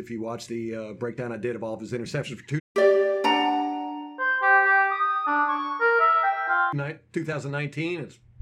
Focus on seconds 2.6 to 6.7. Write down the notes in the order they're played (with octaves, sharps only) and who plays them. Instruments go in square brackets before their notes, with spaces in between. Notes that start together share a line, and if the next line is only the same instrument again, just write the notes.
[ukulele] G4 D5
D4 F#5 A#5
[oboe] C5
G4
G4
D#6
D4
C#6
A#4
E5
G5
F4